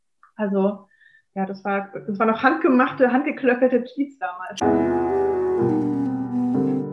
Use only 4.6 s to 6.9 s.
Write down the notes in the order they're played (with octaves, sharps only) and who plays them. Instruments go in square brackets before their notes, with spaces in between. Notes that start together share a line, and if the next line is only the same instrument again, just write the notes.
[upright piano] E2 C3 E3 G#3 B3 [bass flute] E4
[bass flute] F4
G4
F#4
[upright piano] B2 G3 A#3 [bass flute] F4
[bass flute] D#4
D4
C#4
C4
B3
[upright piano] D3 G3 A#3 [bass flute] C4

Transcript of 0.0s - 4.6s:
Also ja, das war, das war noch handgemachte, handgeklöppelte Tweets damals.